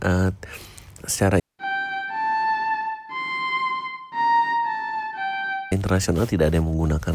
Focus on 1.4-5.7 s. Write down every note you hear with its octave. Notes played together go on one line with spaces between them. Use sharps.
G5
A5
C6
A#5
A5
G5